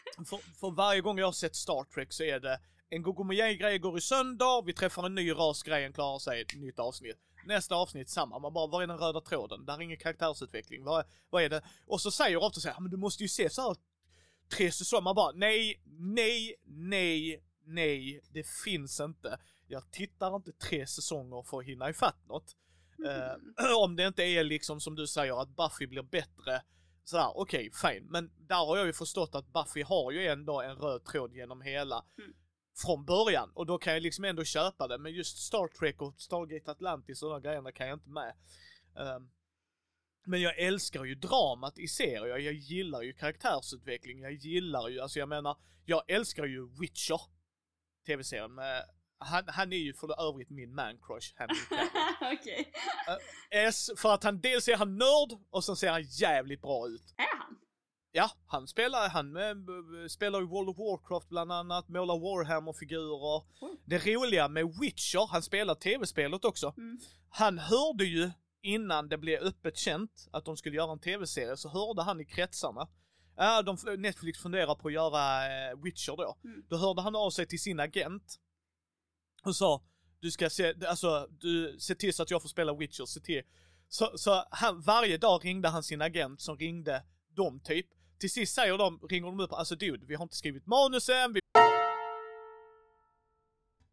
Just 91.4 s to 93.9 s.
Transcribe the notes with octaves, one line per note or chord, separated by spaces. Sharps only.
A4 F5 A#5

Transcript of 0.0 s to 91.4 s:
För, för varje gång jag har sett Star Trek så är det en Gogomojay-grej går i sönder, vi träffar en ny ras, grejen klarar sig, ett nytt avsnitt. Nästa avsnitt samma, man bara, var är den röda tråden? Där är ingen karaktärsutveckling, vad, vad är det? Och så säger ofta så här, men du måste ju se så här tre säsonger, man bara, nej, nej, nej, nej, det finns inte. Jag tittar inte tre säsonger för att hinna ifatt något. Eh, om det inte är liksom som du säger att Buffy blir bättre sådär, okej, fine. Men där har jag ju förstått att Buffy har ju ändå en röd tråd genom hela Mm från början. Och då kan jag liksom ändå köpa det. Men just Star Trek och Stargate Atlantis och de grejerna kan jag inte med. Ehm, men jag älskar ju dramat i serier. Jag gillar ju karaktärsutveckling. Jag gillar ju, alltså jag menar, jag älskar ju Witcher. Tv-serien med, han, han är ju för övrigt min man crush, Henry. Okej. S, för att han, dels är han nörd och sen ser han jävligt bra ut. Är han? Ja, han spelar, han eh, spelar i World of Warcraft bland annat, målar Warhammer-figurer. Mm. Det roliga med Witcher, han spelar tv-spelet också. Mm. Han hörde ju innan det blev öppet känt att de skulle göra en tv-serie, så hörde han i kretsarna. Ja, de, Netflix funderar på att göra eh, Witcher då. Mm. Då hörde han av sig till sin agent. och sa du ska se, alltså du, se till så att jag får spela Witcher, se till. Så, så han, varje dag ringde han sin agent som ringde dem typ. Till sist säger de, ringer de upp, alltså dude, vi har inte skrivit manusen, vi